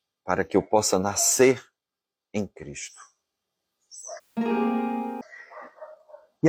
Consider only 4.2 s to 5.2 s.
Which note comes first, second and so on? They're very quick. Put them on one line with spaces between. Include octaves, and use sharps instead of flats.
A#3 A#4 G#4 G4 C4